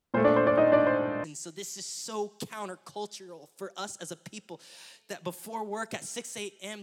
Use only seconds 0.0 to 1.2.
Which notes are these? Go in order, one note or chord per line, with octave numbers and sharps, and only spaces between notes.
A#2 A3 C5
D4 D5
C5
D4 D5
D#4 D#5
D4 D5
C5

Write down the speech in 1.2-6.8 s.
And so this is so countercultural for us as a people that before work at 6 a.m.